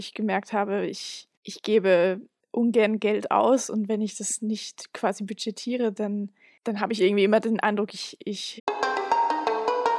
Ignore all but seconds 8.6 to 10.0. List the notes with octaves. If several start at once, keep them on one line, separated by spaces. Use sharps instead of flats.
G#4
C4
G4
A#5
D#4
A3
B4
A#4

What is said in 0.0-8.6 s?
ich gemerkt habe, ich, ich gebe ungern Geld aus und wenn ich das nicht quasi budgetiere, dann, dann habe ich irgendwie immer den Eindruck, ich, ich,